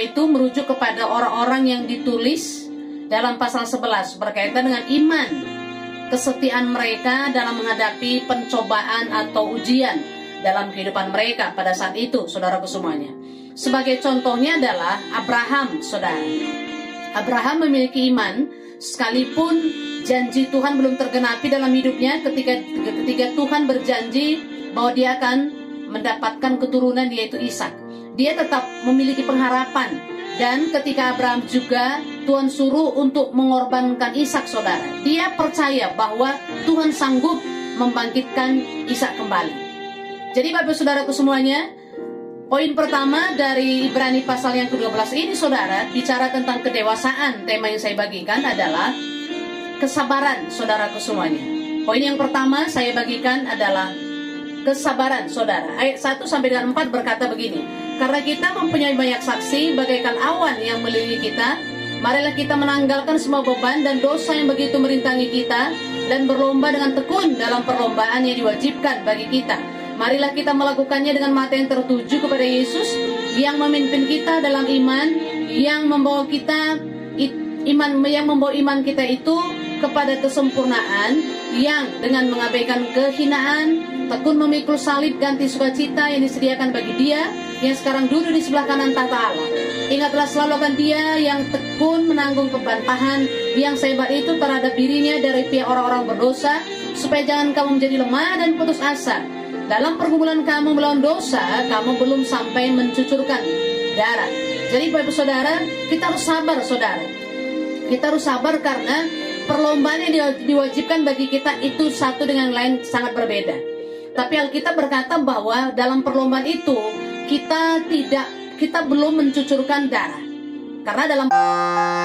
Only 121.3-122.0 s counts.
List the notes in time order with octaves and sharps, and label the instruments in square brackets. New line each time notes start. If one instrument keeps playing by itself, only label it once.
[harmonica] F3 [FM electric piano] G5
[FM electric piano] G#5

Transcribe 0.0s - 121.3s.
itu merujuk kepada orang-orang yang ditulis dalam pasal 11 berkaitan dengan iman. Kesetiaan mereka dalam menghadapi pencobaan atau ujian dalam kehidupan mereka pada saat itu saudaraku semuanya. Sebagai contohnya adalah Abraham saudara. Abraham memiliki iman sekalipun janji Tuhan belum tergenapi dalam hidupnya ketika ketika Tuhan berjanji bahwa dia akan mendapatkan keturunan yaitu Ishak. Dia tetap memiliki pengharapan dan ketika Abraham juga Tuhan suruh untuk mengorbankan Ishak saudara. Dia percaya bahwa Tuhan sanggup membangkitkan Ishak kembali. Jadi Bapak Saudaraku semuanya, Poin pertama dari Ibrani pasal yang ke-12 ini saudara bicara tentang kedewasaan. Tema yang saya bagikan adalah kesabaran saudaraku semuanya. Poin yang pertama saya bagikan adalah kesabaran saudara. Ayat 1 sampai dengan 4 berkata begini. Karena kita mempunyai banyak saksi bagaikan awan yang melilit kita, marilah kita menanggalkan semua beban dan dosa yang begitu merintangi kita dan berlomba dengan tekun dalam perlombaan yang diwajibkan bagi kita. Marilah kita melakukannya dengan mata yang tertuju kepada Yesus yang memimpin kita dalam iman, yang membawa kita it- iman yang membawa iman kita itu kepada kesempurnaan, yang dengan mengabaikan kehinaan, tekun memikul salib ganti sukacita yang disediakan bagi Dia yang sekarang duduk di sebelah kanan tata Allah. Ingatlah selalu akan Dia yang tekun menanggung kebantahan yang sehebat itu terhadap dirinya dari pihak orang-orang berdosa, supaya jangan kamu menjadi lemah dan putus asa. Dalam pergumulan kamu melawan dosa, kamu belum sampai mencucurkan darah. Jadi Bapak Saudara, kita harus sabar Saudara. Kita harus sabar karena perlombaan yang diwa- diwajibkan bagi kita itu satu dengan lain sangat berbeda. Tapi Alkitab berkata bahwa dalam perlombaan itu kita tidak kita belum mencucurkan darah. Karena dalam